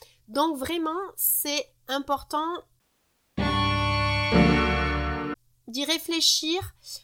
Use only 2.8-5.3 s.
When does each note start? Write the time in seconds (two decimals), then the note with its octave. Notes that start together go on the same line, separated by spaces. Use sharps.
3.38 C#2 G#2 G3 D4 C#6
4.32 C#2 D3 F#3 A#3